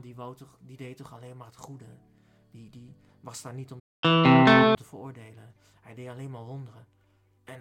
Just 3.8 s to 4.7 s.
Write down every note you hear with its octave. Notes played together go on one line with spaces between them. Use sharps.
E3
C3
A3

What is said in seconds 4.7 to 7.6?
te veroordelen. Hij deed alleen maar wonderen. En